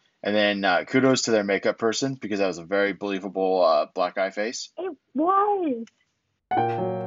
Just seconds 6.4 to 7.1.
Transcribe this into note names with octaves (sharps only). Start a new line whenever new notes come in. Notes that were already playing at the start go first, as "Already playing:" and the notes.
F#5
A#2 G5
F#3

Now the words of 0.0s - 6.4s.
And then uh, kudos to their makeup person because that was a very believable uh, black eye face it was.